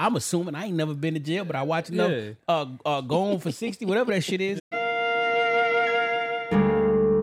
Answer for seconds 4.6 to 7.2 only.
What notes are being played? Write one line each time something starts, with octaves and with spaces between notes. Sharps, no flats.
A#4 F5
G#6
D2 G3 G#3